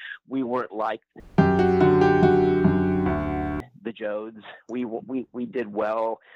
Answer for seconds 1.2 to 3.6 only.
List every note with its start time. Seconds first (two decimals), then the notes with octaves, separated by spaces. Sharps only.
1.38 F#2 G4
1.59 F#4
1.80 D3 F#4
2.01 G4
2.22 F#2 F#4
2.64 F#2
3.06 D2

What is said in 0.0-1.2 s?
we weren't like